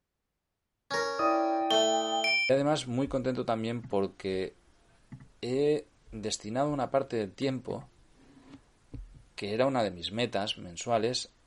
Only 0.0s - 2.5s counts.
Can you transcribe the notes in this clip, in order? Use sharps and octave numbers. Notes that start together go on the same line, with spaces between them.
C#4 A#4
E4 D5 G5 D#6
A3 G7
D7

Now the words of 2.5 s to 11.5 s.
además muy contento también porque he destinado una parte del tiempo que era una de mis metas mensuales,